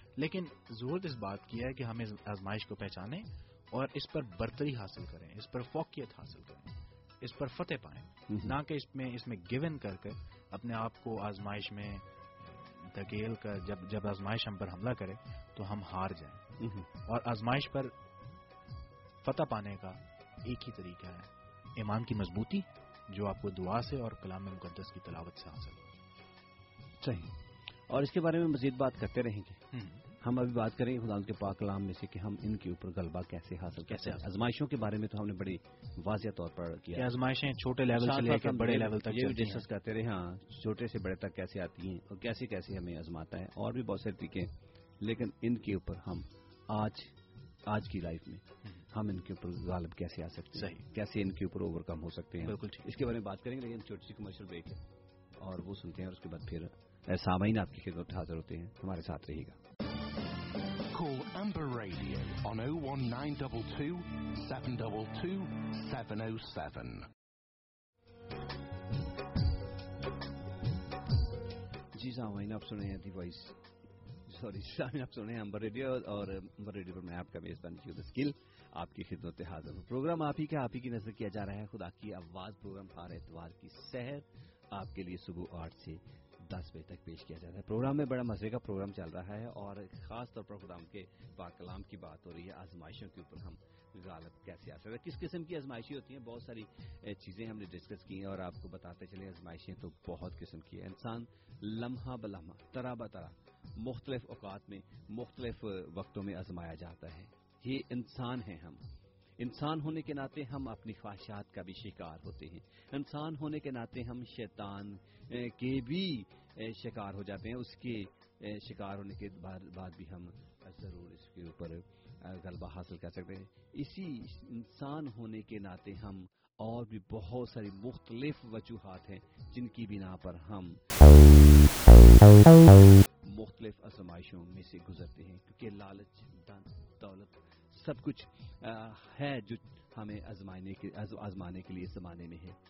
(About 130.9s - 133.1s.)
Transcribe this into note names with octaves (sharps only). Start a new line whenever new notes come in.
D2
A#1
G#2
E3
G2